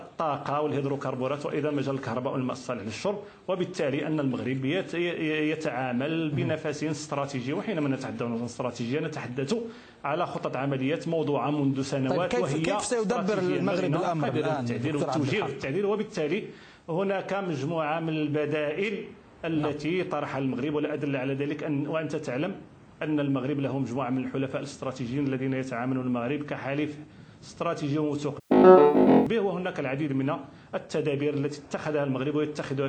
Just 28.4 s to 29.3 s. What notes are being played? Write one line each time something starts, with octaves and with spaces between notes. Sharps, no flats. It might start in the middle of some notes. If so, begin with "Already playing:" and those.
G#1
F#3
D3
G#1
F1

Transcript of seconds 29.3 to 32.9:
به وهناك العديد من التدابير التي اتخذها المغرب ويتخذها